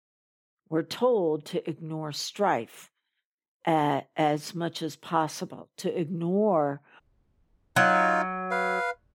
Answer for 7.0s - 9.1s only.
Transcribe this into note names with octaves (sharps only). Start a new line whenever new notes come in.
F#3 D#4 F4
B4 F5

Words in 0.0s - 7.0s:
We're told to ignore strife uh, as much as possible, to ignore